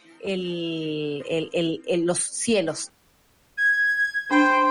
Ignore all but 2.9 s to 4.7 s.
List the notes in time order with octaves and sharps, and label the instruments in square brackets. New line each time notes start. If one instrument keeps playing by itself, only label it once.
[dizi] G#6
[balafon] D4 [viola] C5 [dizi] G5